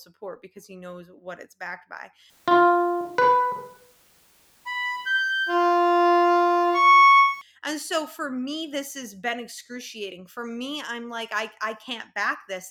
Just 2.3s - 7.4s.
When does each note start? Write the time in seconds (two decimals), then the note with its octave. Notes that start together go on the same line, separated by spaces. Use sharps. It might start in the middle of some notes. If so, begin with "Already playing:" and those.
2.48 F4
3.18 B4
4.66 B5
5.06 G6
5.48 F4
6.74 C#6